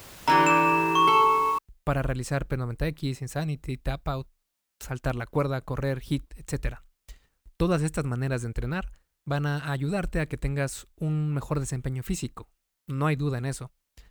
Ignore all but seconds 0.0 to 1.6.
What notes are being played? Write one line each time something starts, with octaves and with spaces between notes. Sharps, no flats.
D3 E3 G4 A#5
E7
C#6
A4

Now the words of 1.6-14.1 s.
para realizar P90X, Insanity, Tap Out, saltar la cuerda, correr, hit, etc. Todas estas maneras de entrenar van a ayudarte a que tengas un mejor desempeño físico. No hay duda en eso.